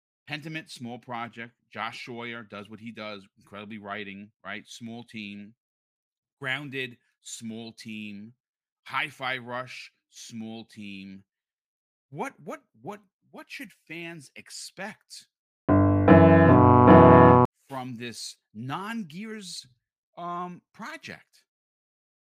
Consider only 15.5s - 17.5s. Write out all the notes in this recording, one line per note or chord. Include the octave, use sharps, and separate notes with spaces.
G1
F#2 E3
G1 B2
F#2 E3